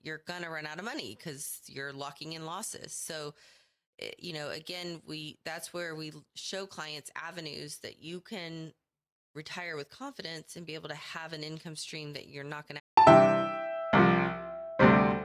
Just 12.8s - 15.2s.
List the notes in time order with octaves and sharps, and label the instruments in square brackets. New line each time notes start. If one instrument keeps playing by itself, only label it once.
[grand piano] A5
[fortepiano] C3 E3 G3 D4 [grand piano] E5 G5
[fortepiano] C2 C3 F3
D2 C3 G3 C4